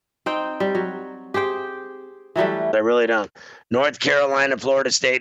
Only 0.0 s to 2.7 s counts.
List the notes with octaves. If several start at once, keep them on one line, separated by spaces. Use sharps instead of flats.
C4 D#4 G5
G3
F#3
G4 G#4 C5 G5
E3 F#3 G3 A3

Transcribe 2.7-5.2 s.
I really don't. North Carolina, Florida State.